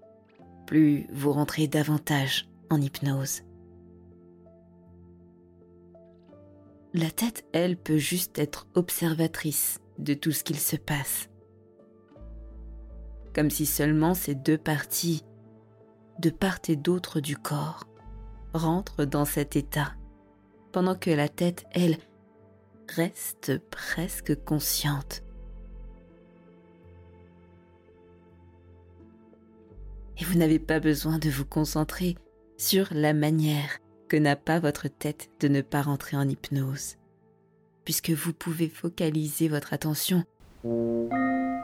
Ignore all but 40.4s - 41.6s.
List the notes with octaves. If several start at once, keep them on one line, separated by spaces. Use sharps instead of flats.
A#2
C4 F5 D#6 A#6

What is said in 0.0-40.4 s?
plus vous rentrez davantage en hypnose. La tête, elle, peut juste être observatrice de tout ce qu'il se passe. Comme si seulement ces deux parties, de part et d'autre du corps, rentrent dans cet état, pendant que la tête, elle, reste presque consciente. Et vous n'avez pas besoin de vous concentrer sur la manière que n'a pas votre tête de ne pas rentrer en hypnose, puisque vous pouvez focaliser votre attention